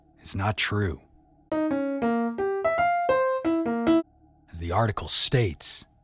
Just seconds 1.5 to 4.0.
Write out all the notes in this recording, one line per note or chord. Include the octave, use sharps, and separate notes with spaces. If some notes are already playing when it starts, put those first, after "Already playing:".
D#4
C#4
A#3
G4
E5
F5
C5
E4
A#3
E4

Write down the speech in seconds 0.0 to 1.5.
is not true.